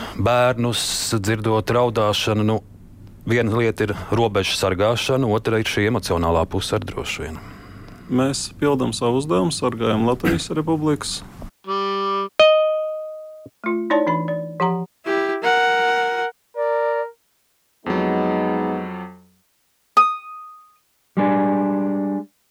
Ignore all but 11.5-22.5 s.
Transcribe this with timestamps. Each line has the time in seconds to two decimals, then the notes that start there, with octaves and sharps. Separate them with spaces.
11.67 G3
12.40 D#5
13.64 A3 F4
13.90 D#4 E4 C#5 D5 A5
14.07 E3 D4 B5
14.28 D5
14.60 F3 G4 F#5 A#5
15.05 E4 G4
15.43 A#4 F#5
16.56 A#4 D5
17.86 F2 F#3 G#3 B3 D#4
19.97 D#6
21.17 G3 G#3 D4